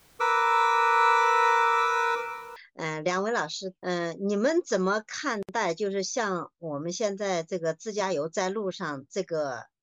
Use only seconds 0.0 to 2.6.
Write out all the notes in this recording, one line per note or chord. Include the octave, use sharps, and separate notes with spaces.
A#4 B4 D6 E6